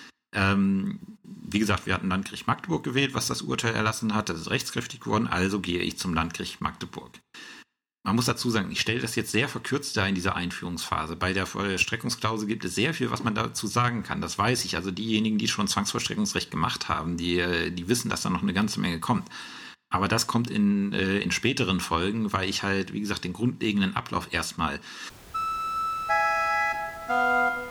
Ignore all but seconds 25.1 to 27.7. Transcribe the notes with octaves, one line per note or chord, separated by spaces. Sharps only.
E6
E5 G#5
B3 F5